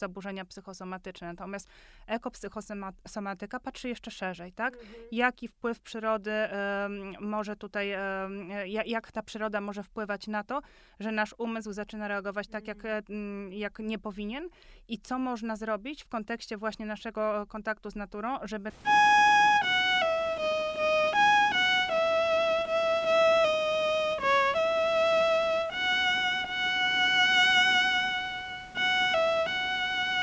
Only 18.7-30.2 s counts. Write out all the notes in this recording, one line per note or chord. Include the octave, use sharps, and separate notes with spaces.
G#5
F#5
E5
D#5
D#5
G#5
F#5
E5
E5
E5
D#5
C#5
E5
F#5
F#5
F#5
E5
F#5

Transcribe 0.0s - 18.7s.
zaburzenia psychosomatyczne. Natomiast ekopsychosomatyka patrzy jeszcze szerzej, tak? Mhm. Jaki wpływ przyrody um, może tutaj, um, jak ta przyroda może wpływać na to, że nasz umysł zaczyna reagować tak, jak, um, jak nie powinien i co można zrobić w kontekście właśnie naszego kontaktu z naturą, żeby